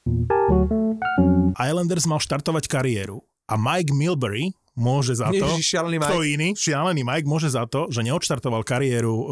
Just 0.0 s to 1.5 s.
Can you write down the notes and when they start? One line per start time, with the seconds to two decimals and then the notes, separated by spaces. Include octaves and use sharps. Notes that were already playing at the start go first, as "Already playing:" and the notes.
0.06 E2 A#2
0.30 G4 A#4 G#5 A5
0.48 D2 F#3 F#4
0.71 A3
1.02 F#5 F6
1.18 F2 F#3 C#4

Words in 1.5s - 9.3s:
Islanders mal štartovať kariéru a Mike Milbury, môže za to, Ježiš, šialený Mike. kto iný, šialený Mike môže za to, že neodštartoval kariéru